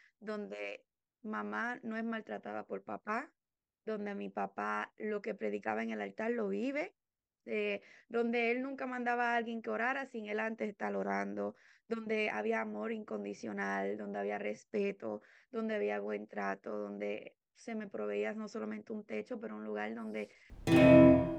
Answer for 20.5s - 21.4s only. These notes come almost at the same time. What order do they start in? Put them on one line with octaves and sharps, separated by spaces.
E3 C3 F2